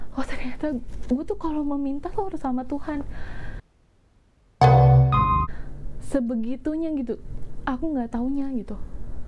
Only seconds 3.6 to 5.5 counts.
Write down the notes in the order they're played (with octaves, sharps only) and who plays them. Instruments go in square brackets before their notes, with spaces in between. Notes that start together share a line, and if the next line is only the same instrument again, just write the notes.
[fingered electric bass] C2 [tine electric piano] C3 [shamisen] B4 D5 F#5
[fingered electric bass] G#1 D#2 [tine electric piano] C6 D#6